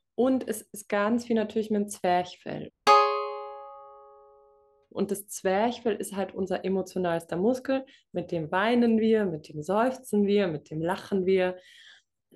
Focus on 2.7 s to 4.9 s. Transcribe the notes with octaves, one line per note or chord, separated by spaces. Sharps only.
G#4 C#5 C6 D#6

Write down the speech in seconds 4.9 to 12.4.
Und das Zwerchfell ist halt unser emotionalster Muskel. Mit dem weinen wir, mit dem seufzen wir, mit dem lachen wir.